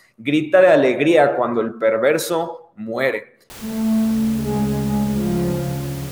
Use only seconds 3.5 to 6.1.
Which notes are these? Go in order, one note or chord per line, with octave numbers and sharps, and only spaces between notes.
D2 C#3 A3
G#3
F3